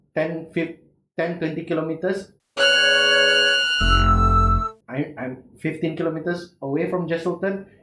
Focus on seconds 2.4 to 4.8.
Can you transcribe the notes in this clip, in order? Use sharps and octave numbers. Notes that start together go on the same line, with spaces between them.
E2 C#5 F6 F#6
F1 A3 E6